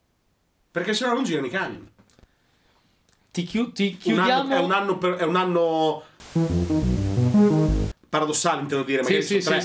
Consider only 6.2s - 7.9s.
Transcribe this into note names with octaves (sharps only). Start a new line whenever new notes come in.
E3
F2
D#3
B1
G2
B2
G#3
D#3
G#1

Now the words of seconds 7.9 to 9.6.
paradossale, intendo dire. Sì, magari sì, sono tre.